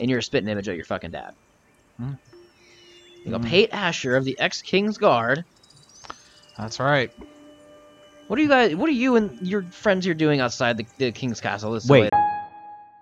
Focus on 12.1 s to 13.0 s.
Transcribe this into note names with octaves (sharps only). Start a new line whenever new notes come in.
G#5